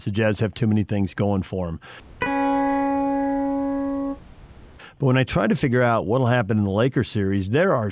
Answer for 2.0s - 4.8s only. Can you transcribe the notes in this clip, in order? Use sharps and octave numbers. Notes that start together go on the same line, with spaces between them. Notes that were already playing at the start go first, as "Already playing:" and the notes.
C#4 B4